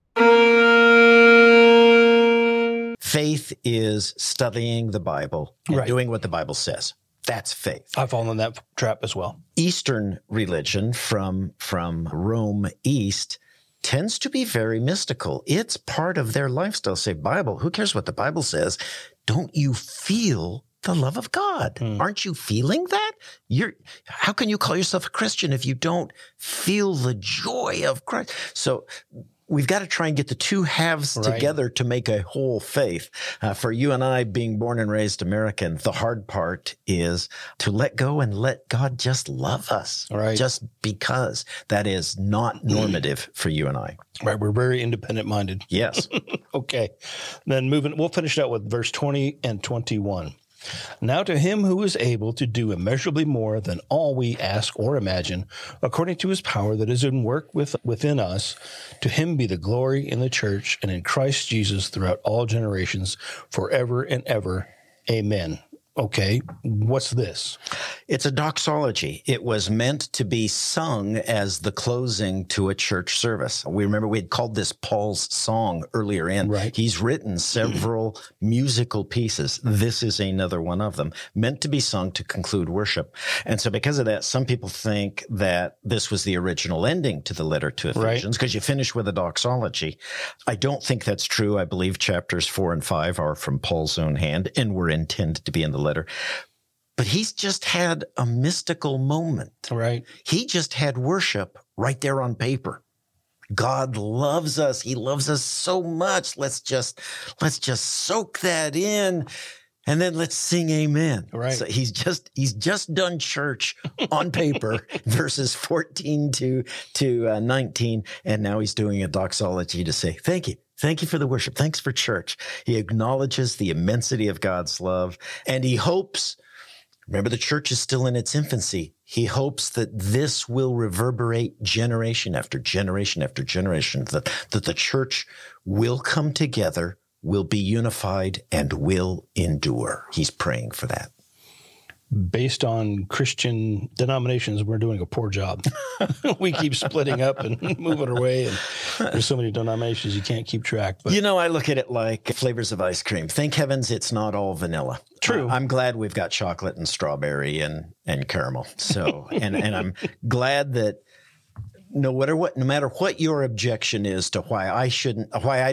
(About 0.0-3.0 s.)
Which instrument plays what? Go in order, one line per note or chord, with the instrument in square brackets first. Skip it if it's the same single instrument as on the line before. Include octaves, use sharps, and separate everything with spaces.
[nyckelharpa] A#3 A#4